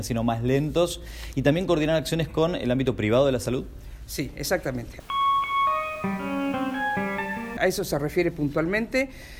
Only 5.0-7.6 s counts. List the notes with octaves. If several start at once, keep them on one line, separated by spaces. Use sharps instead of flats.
C#6
C#6
D#5
G3
C#4
C4
G#5
G3
A5
A#3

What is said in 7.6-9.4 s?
A eso se refiere puntualmente.